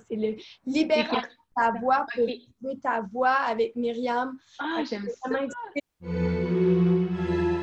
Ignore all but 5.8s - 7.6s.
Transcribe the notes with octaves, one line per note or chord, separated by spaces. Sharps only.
E2 F3 A4 B4 C#7
F3 F#3 F#4
E2 F4 A5 B5 E6 G#6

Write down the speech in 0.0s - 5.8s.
c'est le libérer ta voix pour okay. ta voix avec Myriam. Ah, j'aime ça.